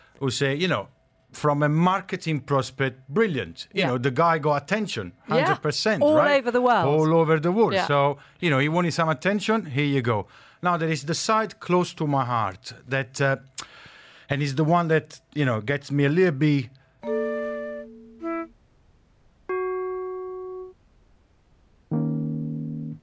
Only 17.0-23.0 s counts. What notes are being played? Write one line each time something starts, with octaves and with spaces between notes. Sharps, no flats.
A#3 A4 D5
E4
F#4
D#3 A#3 C#4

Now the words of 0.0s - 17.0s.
who say, you know, from a marketing prospect, brilliant. You Yeah. know, the guy got attention, Yeah. hundred percent, All right? over the world. All over the world. Yeah. So you know, he wanted some attention. Here you go. Now there is the side close to my heart that, uh, and it's the one that you know gets me a little bit